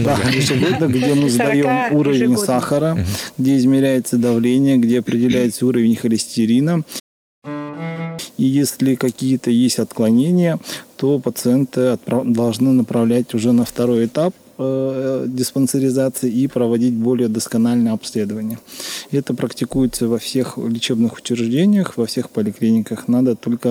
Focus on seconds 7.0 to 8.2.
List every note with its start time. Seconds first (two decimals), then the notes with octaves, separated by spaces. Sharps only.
7.45 D3
7.76 E3